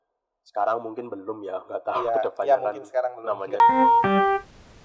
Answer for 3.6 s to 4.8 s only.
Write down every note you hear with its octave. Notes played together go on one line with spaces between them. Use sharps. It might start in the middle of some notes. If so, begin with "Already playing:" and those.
Already playing: A#4
C4
G3 G4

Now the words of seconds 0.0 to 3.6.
sekarang mungkin belum ya, nggak tahu Iya, ke depannya ya kan mungkin sekarang belum namanya